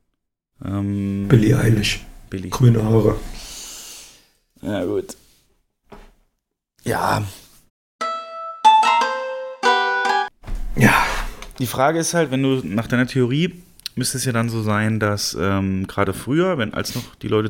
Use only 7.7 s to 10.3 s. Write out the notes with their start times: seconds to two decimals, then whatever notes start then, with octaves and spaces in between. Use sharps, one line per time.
8.01 E5
8.65 A5
8.83 E5 A#5 C6
9.01 C5
9.63 G4 B4 F#5
10.05 G4 G#5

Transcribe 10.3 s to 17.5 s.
Ja. Die Frage ist halt, wenn du nach deiner Theorie müsste es ja dann so sein, dass ähm, gerade früher, wenn als noch die Leute